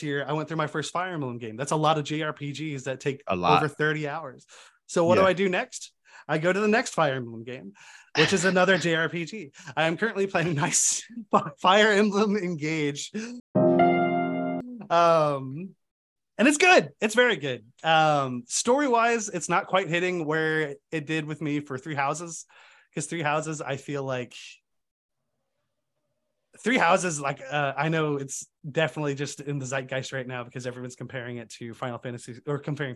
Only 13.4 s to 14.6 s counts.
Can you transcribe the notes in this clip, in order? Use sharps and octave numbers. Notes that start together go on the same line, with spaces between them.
C3 F3 C4 D#5
F5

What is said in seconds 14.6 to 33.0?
Um, and it's good. It's very good. Um, story wise, it's not quite hitting where it did with me for Three Houses, because Three Houses, I feel like Three Houses, like uh, I know it's definitely just in the zeitgeist right now because everyone's comparing it to Final Fantasy or comparing